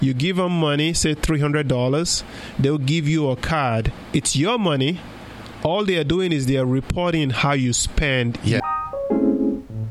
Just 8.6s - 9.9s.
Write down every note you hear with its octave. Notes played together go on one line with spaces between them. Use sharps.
G5 A#5 D#6
C#5
G#3 A3 C4 C#4 E4 G#4
A2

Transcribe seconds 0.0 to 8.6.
You give them money, say $300, they'll give you a card. It's your money. All they are doing is they are reporting how you spend Yeah.